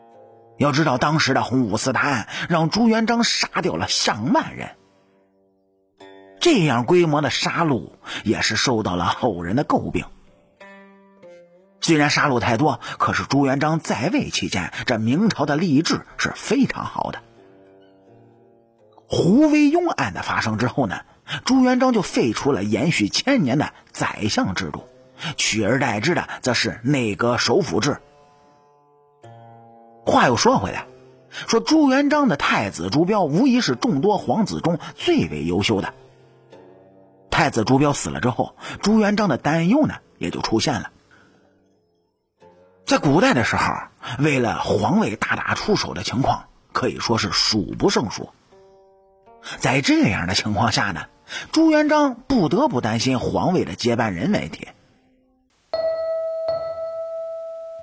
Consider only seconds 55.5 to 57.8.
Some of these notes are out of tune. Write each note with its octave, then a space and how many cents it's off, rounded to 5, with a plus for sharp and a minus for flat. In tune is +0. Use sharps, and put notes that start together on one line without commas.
E5 -25
E5 -10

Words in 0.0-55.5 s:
要知道，当时的洪武四大案让朱元璋杀掉了上万人。这样规模的杀戮也是受到了后人的诟病。虽然杀戮太多，可是朱元璋在位期间，这明朝的吏治是非常好的。胡惟庸案的发生之后呢，朱元璋就废除了延续千年的宰相制度，取而代之的则是内阁首辅制。话又说回来，说朱元璋的太子朱标无疑是众多皇子中最为优秀的。太子朱标死了之后，朱元璋的担忧呢也就出现了。在古代的时候，为了皇位大打出手的情况可以说是数不胜数。在这样的情况下呢，朱元璋不得不担心皇位的接班人问题。